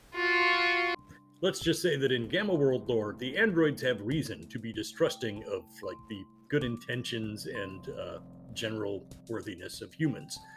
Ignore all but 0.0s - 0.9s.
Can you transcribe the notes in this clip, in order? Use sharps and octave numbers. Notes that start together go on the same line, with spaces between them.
F4 F#4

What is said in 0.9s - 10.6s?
let's just say that in Gamma World lore, the androids have reason to be distrusting of like the good intentions and uh, general worthiness of humans.